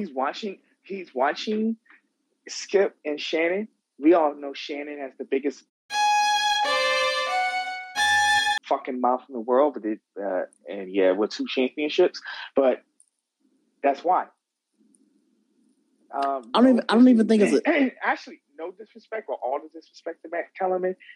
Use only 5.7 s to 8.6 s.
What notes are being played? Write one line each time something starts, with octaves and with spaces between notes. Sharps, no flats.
G#5
C5 D5
F#5
G#5 A6